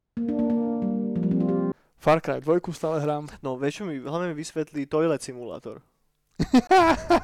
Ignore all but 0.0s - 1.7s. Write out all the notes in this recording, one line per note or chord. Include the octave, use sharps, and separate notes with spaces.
A#3
D4
A#3
A#3
G3
F3
G3
C4
F4
G4